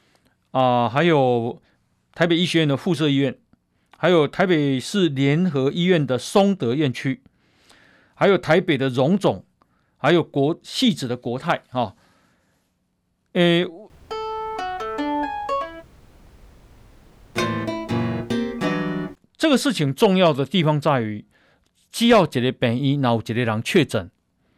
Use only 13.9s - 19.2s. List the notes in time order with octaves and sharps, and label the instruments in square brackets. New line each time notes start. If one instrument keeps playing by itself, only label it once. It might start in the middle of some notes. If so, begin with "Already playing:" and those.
[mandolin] A4
F#4
A3
D4
G#5
C#5
E4
[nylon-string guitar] D#2 A2 E3 F4 C5 D5
E4
F#2 A#2 C#3 E3
A#3 C4 G4
E3 F#3 G3 D4 D5 D#5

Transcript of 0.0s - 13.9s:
啊，还有台北医学院的附设医院，还有台北市联合医院的松德院区，还有台北的荣总，还有国汐止的国泰啊。诶，